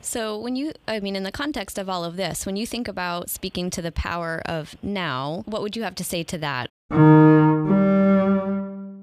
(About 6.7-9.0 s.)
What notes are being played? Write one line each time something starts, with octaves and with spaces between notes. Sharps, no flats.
D#3
G3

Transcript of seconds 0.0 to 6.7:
So, when you, I mean, in the context of all of this, when you think about speaking to the power of now, what would you have to say to that